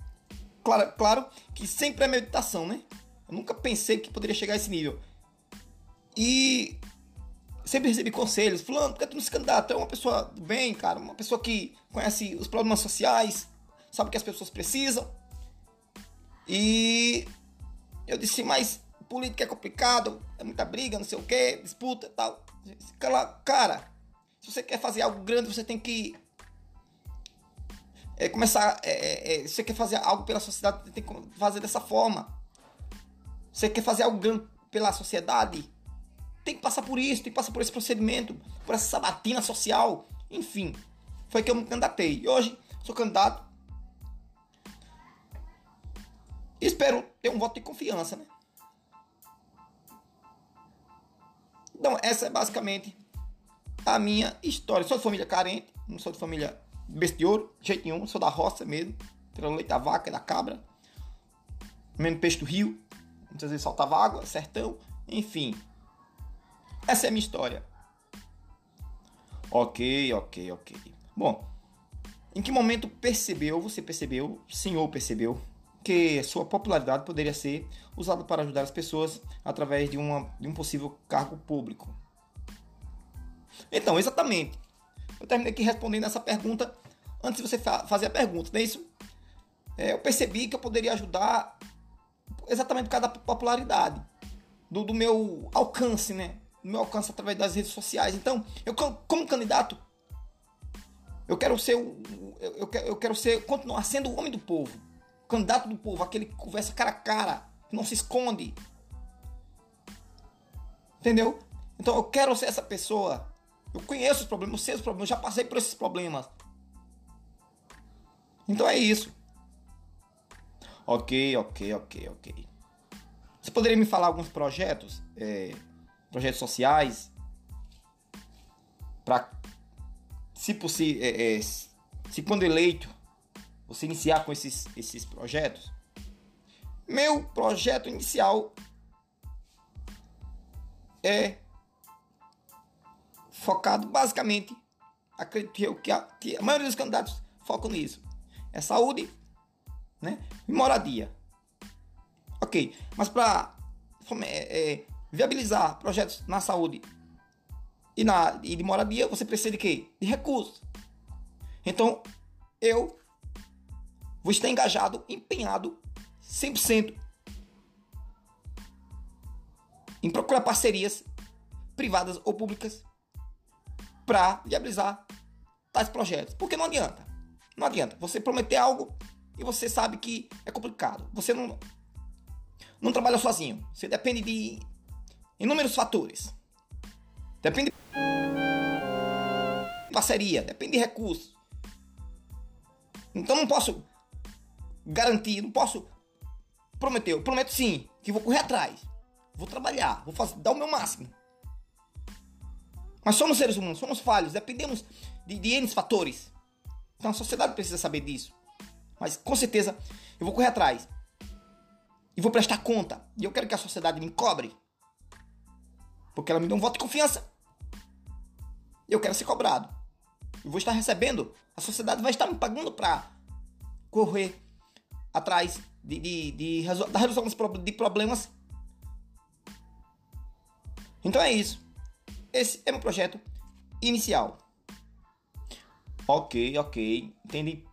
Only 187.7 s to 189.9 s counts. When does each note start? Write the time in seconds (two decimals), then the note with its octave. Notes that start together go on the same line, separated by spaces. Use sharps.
187.95 F2 D#3 G#3 C#4 G#5
188.37 G5
188.80 C3 G3 C#4 G#4 C5 F5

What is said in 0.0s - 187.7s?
Claro, claro que sem premeditação, né? Eu nunca pensei que poderia chegar a esse nível. E sempre recebi conselhos, fulano, por que tu não se candidata? É uma pessoa do bem, cara, uma pessoa que conhece os problemas sociais, sabe o que as pessoas precisam. E eu disse, mas política é complicado, é muita briga, não sei o que, disputa e tal. Cara, se você quer fazer algo grande, você tem que é, começar. É, é, você quer fazer algo pela sociedade, você tem que fazer dessa forma. Você quer fazer algo grande pela sociedade, tem que passar por isso, tem que passar por esse procedimento, por essa sabatina social. Enfim, foi que eu me candidatei. E hoje sou candidato Espero ter um voto de confiança, né? Então, essa é basicamente a minha história. Sou de família carente, não sou de família besta de ouro, jeito nenhum, sou da roça mesmo, pelo leite da vaca da cabra, comendo peixe do rio, muitas vezes saltava água, sertão, enfim. Essa é a minha história. Ok, ok, ok. Bom, em que momento percebeu, você percebeu, o senhor percebeu, que sua popularidade poderia ser usada para ajudar as pessoas através de, uma, de um possível cargo público. Então, exatamente. Eu terminei aqui respondendo essa pergunta antes de você fa fazer a pergunta, não é isso? É, eu percebi que eu poderia ajudar exatamente por causa da popularidade, do, do meu alcance, né? Do meu alcance através das redes sociais. Então, eu como candidato, eu quero ser o, eu, eu quero ser continuar sendo o homem do povo candidato do povo, aquele que conversa cara a cara, que não se esconde. Entendeu? Então eu quero ser essa pessoa. Eu conheço os problemas, eu sei os problemas, eu já passei por esses problemas. Então é isso. Ok, ok, ok, ok. Você poderia me falar alguns projetos, é, projetos sociais, para, se possível, é, é, se quando eleito, você iniciar com esses, esses projetos? Meu projeto inicial é focado basicamente, acredito eu que a, que a maioria dos candidatos focam nisso. É saúde né, e moradia. Ok, mas para é, é, viabilizar projetos na saúde e, na, e de moradia, você precisa de quê? De recursos. Então, eu Vou estar engajado, empenhado 100% em procurar parcerias privadas ou públicas para viabilizar tais projetos. Porque não adianta. Não adianta. Você prometer algo e você sabe que é complicado. Você não, não trabalha sozinho. Você depende de inúmeros fatores. Depende